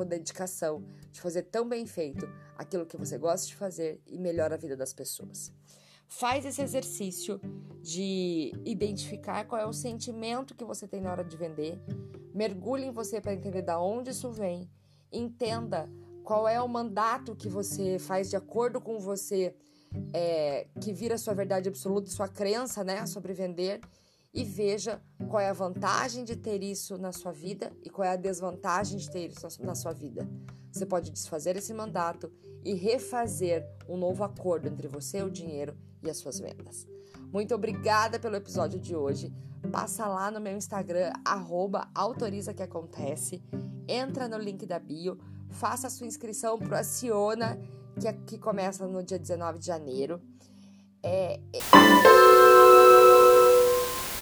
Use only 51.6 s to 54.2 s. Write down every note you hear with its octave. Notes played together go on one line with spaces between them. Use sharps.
A2 G3 D4 C5 B5 A6
F#4 A4 B4 C5 E6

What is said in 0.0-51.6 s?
dedicação de fazer tão bem feito aquilo que você gosta de fazer e melhora a vida das pessoas. Faz esse exercício de identificar qual é o sentimento que você tem na hora de vender. Mergulhe em você para entender de onde isso vem. Entenda qual é o mandato que você faz de acordo com você, é, que vira sua verdade absoluta, sua crença né, sobre vender, e veja qual é a vantagem de ter isso na sua vida e qual é a desvantagem de ter isso na sua vida. Você pode desfazer esse mandato e refazer um novo acordo entre você, o dinheiro e as suas vendas. Muito obrigada pelo episódio de hoje. Passa lá no meu Instagram, arroba autoriza que acontece. Entra no link da bio faça a sua inscrição para o Aciona, que, é, que começa no dia 19 de janeiro. É,